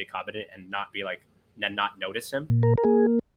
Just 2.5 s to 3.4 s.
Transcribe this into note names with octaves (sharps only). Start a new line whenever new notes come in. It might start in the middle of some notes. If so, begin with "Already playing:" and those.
Already playing: A#2
A#4
A#4
A#3 G#4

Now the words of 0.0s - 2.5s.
Cobb in it and not be like and not notice him.